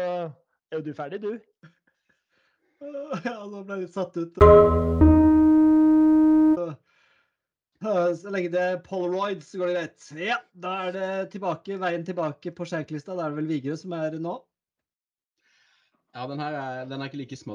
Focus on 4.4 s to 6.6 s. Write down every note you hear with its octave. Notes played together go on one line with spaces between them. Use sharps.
E2 G#4 D#5 C6
D#4